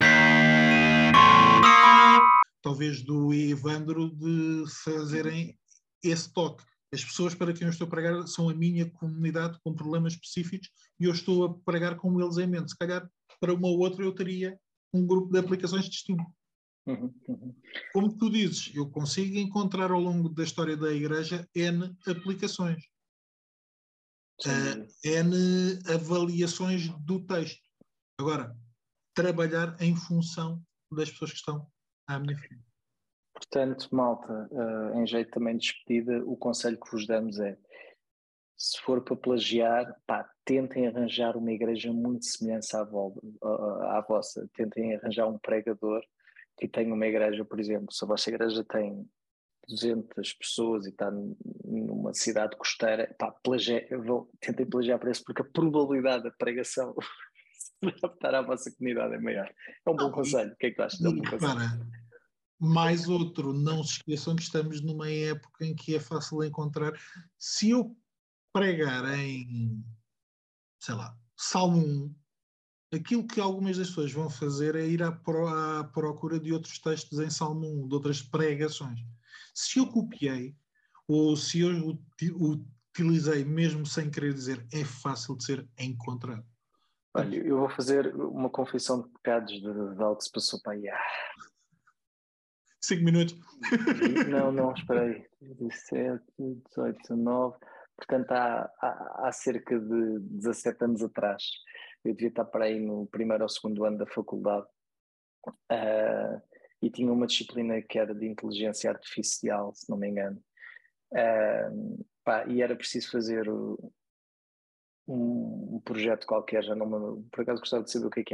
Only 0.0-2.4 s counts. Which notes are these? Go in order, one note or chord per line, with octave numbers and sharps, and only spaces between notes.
D#2 G6 B6 C7
D#7
E2 A2 C6 C#6
A#3 D#6 E6 C#7
B5